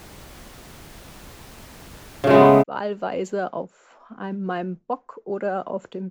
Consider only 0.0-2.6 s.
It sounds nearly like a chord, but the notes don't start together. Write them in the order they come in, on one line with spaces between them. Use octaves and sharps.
C#3 A3 G#3 B3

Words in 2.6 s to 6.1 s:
wahlweise auf einem, meinem Bock oder auf dem